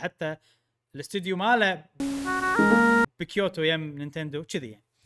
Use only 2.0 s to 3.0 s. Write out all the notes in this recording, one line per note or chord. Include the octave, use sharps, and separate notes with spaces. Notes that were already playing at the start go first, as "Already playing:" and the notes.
Already playing: C#4
F#4
F#4
G#3 A#4
A#3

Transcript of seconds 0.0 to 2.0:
حتى الاستوديو ماله